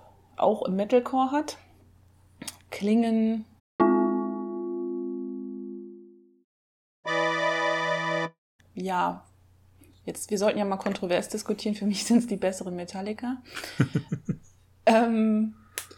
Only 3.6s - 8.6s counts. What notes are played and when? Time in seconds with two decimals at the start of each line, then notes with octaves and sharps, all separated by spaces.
3.80 G#3 C4 F4
7.06 E3 D5 D#5 B5 D6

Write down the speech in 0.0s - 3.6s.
auch im Metalcore hat. Klingen